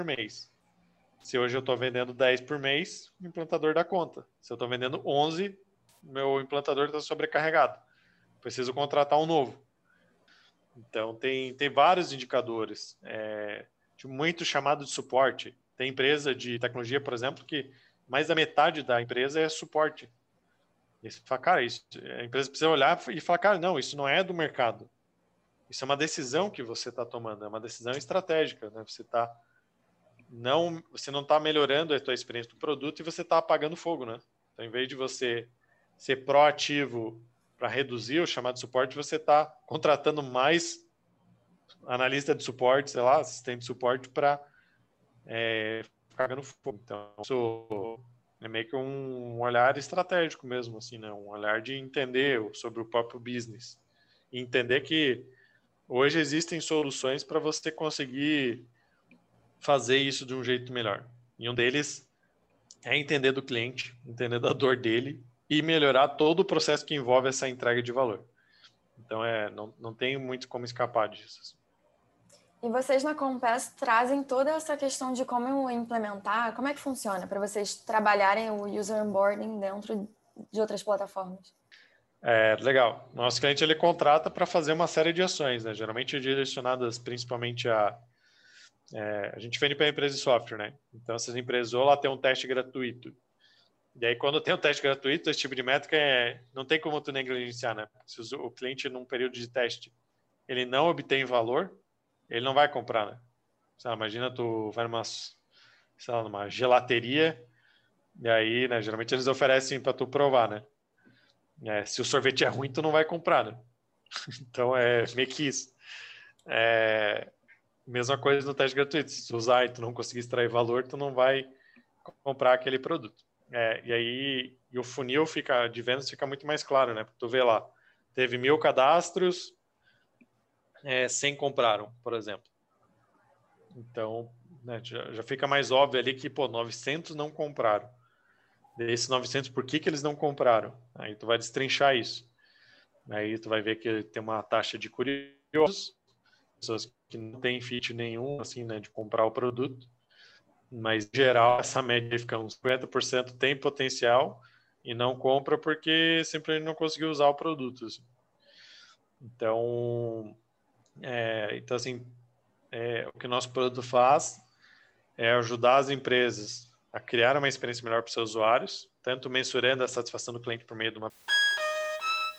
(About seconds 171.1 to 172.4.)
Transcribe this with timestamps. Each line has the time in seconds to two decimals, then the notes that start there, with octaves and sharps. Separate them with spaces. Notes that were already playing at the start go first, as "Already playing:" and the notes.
171.29 G#6
171.60 D#5
172.02 E6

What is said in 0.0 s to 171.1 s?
mês. Se hoje eu estou vendendo 10 por mês, o implantador dá conta. Se eu estou vendendo 11, meu implantador está sobrecarregado. Preciso contratar um novo. Então, tem, tem vários indicadores. É, muito chamado de suporte. Tem empresa de tecnologia, por exemplo, que mais da metade da empresa é suporte. E você fala, cara, isso, a empresa precisa olhar e falar, cara, não, isso não é do mercado. Isso é uma decisão que você está tomando, é uma decisão estratégica. Né? Você está não, você não está melhorando a tua experiência do produto e você está apagando fogo, né? Então, em vez de você ser proativo para reduzir o chamado suporte, você está contratando mais analista de suporte, sei lá, assistente de suporte para é, ficar no fogo. Então, isso é meio que um olhar estratégico mesmo, assim, né? Um olhar de entender sobre o próprio business e entender que hoje existem soluções para você conseguir fazer isso de um jeito melhor. E um deles é entender do cliente, entender da dor dele e melhorar todo o processo que envolve essa entrega de valor. Então, é, não, não tem muito como escapar disso. E vocês na Compass trazem toda essa questão de como implementar, como é que funciona para vocês trabalharem o user onboarding dentro de outras plataformas? É, legal. Nosso cliente ele contrata para fazer uma série de ações, né? geralmente direcionadas principalmente a. É, a gente vende para empresa de software, né? Então, essas empresas ou lá tem um teste gratuito. E aí, quando tem um teste gratuito, esse tipo de métrica é, não tem como tu negligenciar, né? Se o cliente, num período de teste, ele não obtém valor, ele não vai comprar, né? Lá, imagina tu vai numa, sei lá, numa gelateria, e aí, né, geralmente eles oferecem para tu provar, né? É, se o sorvete é ruim, tu não vai comprar, né? então é meio que isso. É, mesma coisa no teste gratuito. Se tu usar e tu não conseguir extrair valor, tu não vai comprar aquele produto. É, e aí e o funil fica de vendas fica muito mais claro, né? Porque tu vê lá, teve mil cadastros, é, 100 compraram, por exemplo. Então, né, já, já, fica mais óbvio ali que, pô, 900 não compraram. Desses 900, por que, que eles não compraram? Aí tu vai destrinchar isso. Aí tu vai ver que tem uma taxa de curiosos, pessoas que não têm fit nenhum, assim, né, de comprar o produto. Mas, em geral, essa média fica uns 50% tem potencial e não compra porque simplesmente não conseguiu usar o produto. Assim. Então, é, então assim, é, o que o nosso produto faz é ajudar as empresas a criar uma experiência melhor para os seus usuários, tanto mensurando a satisfação do cliente por meio de uma